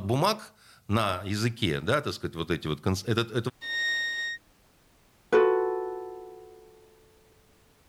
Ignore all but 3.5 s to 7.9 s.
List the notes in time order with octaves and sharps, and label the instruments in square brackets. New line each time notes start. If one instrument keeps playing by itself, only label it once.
[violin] A#6
[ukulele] F4 F#4 A4 B4